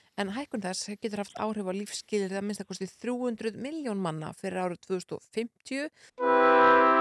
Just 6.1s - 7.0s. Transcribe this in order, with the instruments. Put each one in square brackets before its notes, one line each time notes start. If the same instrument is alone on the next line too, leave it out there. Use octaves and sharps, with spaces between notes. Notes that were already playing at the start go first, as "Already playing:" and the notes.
[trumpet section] C4 E4 G4 B4